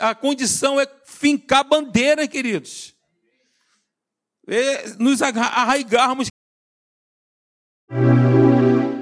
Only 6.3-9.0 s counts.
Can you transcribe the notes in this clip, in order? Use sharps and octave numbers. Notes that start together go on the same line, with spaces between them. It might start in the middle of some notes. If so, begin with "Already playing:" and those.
B2 C#4 E4 G4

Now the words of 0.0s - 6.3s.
a condição é fincar bandeira, queridos. É nos arraigarmos